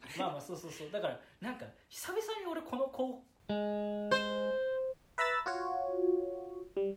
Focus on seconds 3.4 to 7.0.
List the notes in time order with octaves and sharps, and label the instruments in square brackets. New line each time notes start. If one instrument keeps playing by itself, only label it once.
[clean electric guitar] G#3
[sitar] C5
[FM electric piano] B4 E5 A#5 B5 E6 A6
F4 F#4 C#5
G3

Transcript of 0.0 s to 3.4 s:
まあまあそうそうそう。だからなんか久々に俺この高